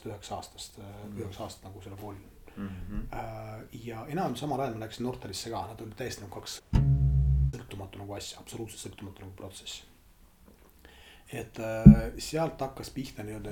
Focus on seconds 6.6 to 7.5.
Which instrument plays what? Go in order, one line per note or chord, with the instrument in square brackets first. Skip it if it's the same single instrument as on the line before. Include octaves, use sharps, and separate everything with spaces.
[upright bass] C2 C#3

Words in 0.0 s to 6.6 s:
üheksa aastast mm., üheksa aastat nagu selle kooli mm. -hmm. ja enam samal ajal ma läksin Nortalisse ka, nad olid täiesti nagu kaks